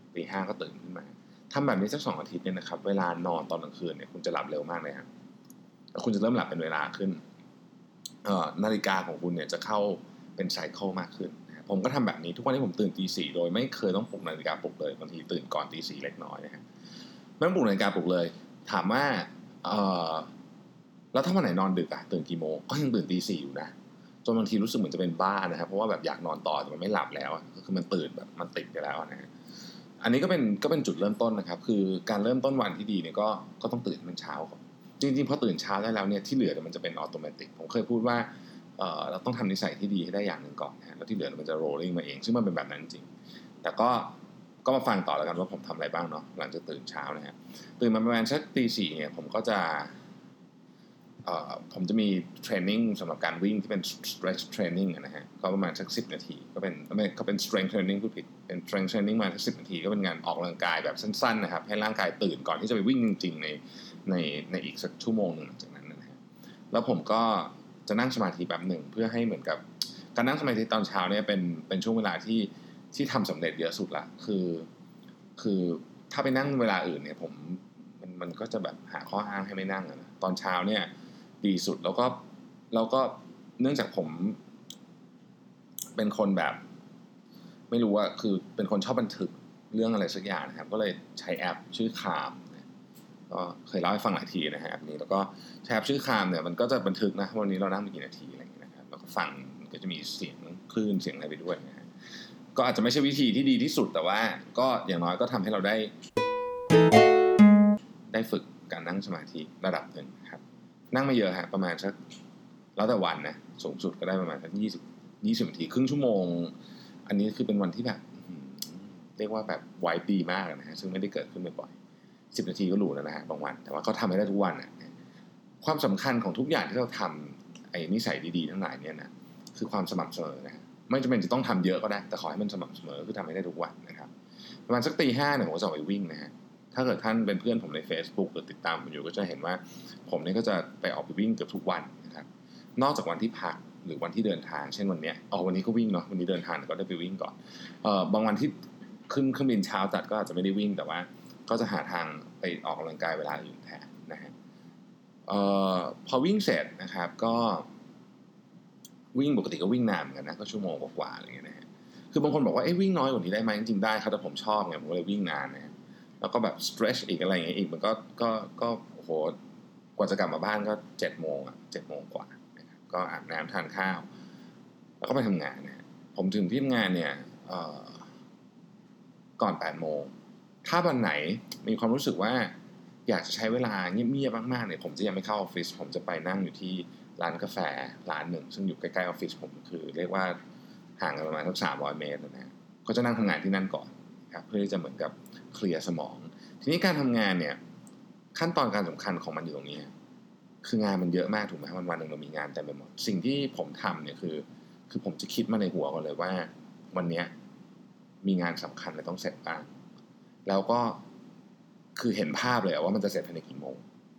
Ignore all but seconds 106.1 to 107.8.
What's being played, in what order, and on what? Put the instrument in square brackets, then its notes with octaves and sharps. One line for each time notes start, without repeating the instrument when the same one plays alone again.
[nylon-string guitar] B4
E3 D#4 A4
F#4 A4 A#4 D#5 F5 F#5
G#3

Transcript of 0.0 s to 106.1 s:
ตีห้าก็ตื่นขึ้นมาทำแบบนี้สักสองอาทิตย์เนี่ยนะครับ เวลานอนตอนกลางคืนเนี่ยคุณจะหลับเร็วมากเลยครับแล้วคุณจะเริ่มหลับเป็นเวลาขึ้นเอ่อนาฬิกาของคุณเนี่ยจะเข้าเป็นไซเคิลมากขึ้นผมก็ทำแบบนี้ทุกวันที่ผมตื่นตีสี่โดยไม่เคยต้องปลุกนาฬิกาปลุกเลยบางทีตื่นก่อนตีสี่เล็กน้อยนะฮะไม่ต้องปลุกนาฬิกาปลุกเลยถามว่าเออแล้วถ้าวันไหนนอนดึกอะตื่นกี่โมงก็ยังตื่นตีสี่อยู่นะจนบางทีรู้สึกเหมือนจะเป็นบ้านะครับเพราะว่าแบบอยากนอนต่อแต่มันไม่หลับแล้วก็คือมันตื่นแบบมันติดไปแล้วนะฮะอันนี้ก็เป็นก็เป็นจุดเริ่มต้นนะครับ คือการเริ่มต้นวันที่ดีเนี่ยก็ก็ต้องตื่นเป็นเช้าก่อนจริงๆพอตื่นเช้าได้แล้วเนี่ยที่เหลือมันจะเป็นอัตโนมัติผมเคยพูดว่าเราต้องทำนิสัยที่ดีให้ได้อย่างหนึ่งก่อนนะแล้วที่เหลือมันจะโรลลิ่งมาเอง ซึ่งมันเป็นแบบนั้นจริงแต่ก็ก็มาฟังต่อแล้วกันว่าผมทำอะไรบ้างเนาะหลังจากตื่นเช้านะฮะตื่นมาประมาณสักตีสี่เนี่ยผมก็จะผมจะมีเทรนนิ่งสำหรับการวิ่งที่เป็น stretch training นะฮะก็ประมาณสักสินาที ก็เป็นไม่ก็เป็น strength training พูดผิดเป็น strength training มาสักสินาที ก็เป็นงานออกกำลังกายแบบสั้นๆนะครับให้ร่างกายตื่นก่อนที่จะไปวิ่งจริง ๆ ใน ในในอีกสักชั่วโมงหนึ่งหลังจากนั้นนะฮะแล้วผมก็จะนั่งสมาธิแบบหนึ่งเพื่อให้เหมือนกับการนั่งสมาธิตอนเช้าเนี่ยเป็นเป็นช่วงเวลาที่ที่ทำสำเร็จเยอะสุดละคือคือถ้าไปนั่งเวลาอื่นเนี่ยผมมันมันก็จะแบบหาข้ออ้างให้ไม่นั่งนะตอนเช้าเนี่ยดีสุดแล้วก็แล้วก็เนื่องจากผมเป็นคนแบบไม่รู้ว่าคือเป็นคนชอบบันทึกเรื่องอะไรสักอย่างนะครับ ก็เลยใช้แอปชื่อคามก็เคยเล่าให้ฟังหลายทีนะฮะแอปนี้แล้วก็ใช้แอปชื่อคามเนี่ยมันก็จะบันทึกนะวันนี้เรานั่งไปกี่นาทีอะไรอย่างเงี้ยนะครับแล้วก็ฟังก็จะมีเสียงคลื่นเสียงอะไรไปด้วยนะฮะก็อาจจะไม่ใช่วิธีที่ดีที่สุดแต่ว่าก็อย่างน้อยก็ทำให้เราได้